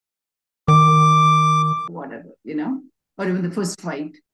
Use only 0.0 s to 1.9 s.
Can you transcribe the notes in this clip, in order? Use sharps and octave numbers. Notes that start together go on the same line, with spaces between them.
D#3 D6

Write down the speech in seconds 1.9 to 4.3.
whatever, you know, or even the first fight